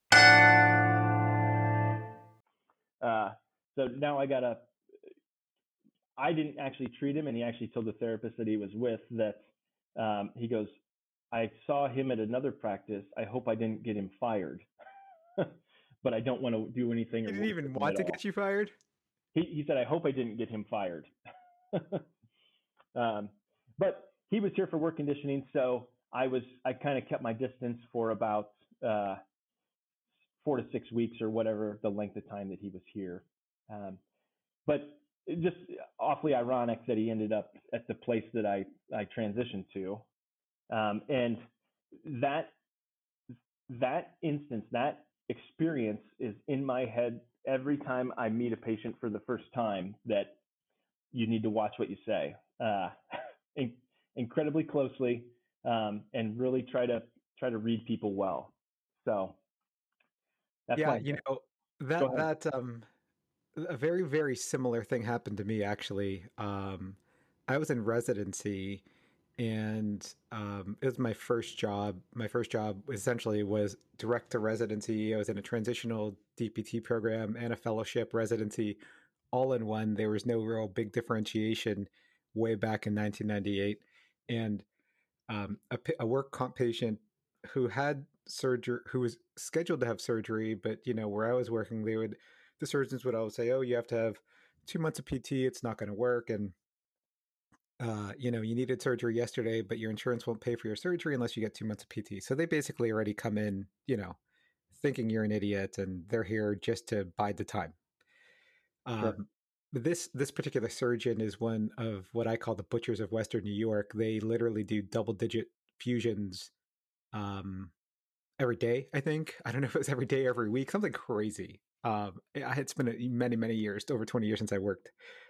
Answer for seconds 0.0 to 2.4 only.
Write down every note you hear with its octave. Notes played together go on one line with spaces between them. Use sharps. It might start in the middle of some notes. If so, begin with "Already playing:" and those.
A2 F3 D4 F#5